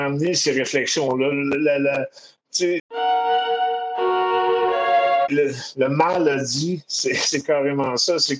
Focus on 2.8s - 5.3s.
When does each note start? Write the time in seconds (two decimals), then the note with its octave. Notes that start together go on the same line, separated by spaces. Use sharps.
2.92 A#4 F#5
3.95 F#4 A#4
4.70 C#5 F5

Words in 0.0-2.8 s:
amené ces réflexions-là. Le, le,